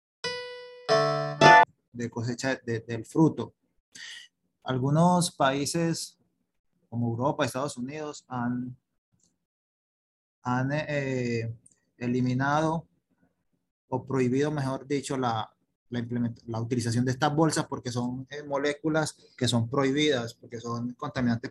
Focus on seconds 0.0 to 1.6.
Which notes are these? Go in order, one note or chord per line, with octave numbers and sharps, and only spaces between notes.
B4
D3 A3
B3 D4 B4 E5 F5 A5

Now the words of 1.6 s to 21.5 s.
de cosecha del fruto. Algunos países como Europa, Estados Unidos, han, han eh, eliminado o prohibido, mejor dicho, la, la, la utilización de estas bolsas porque son eh, moléculas que son prohibidas, porque son contaminantes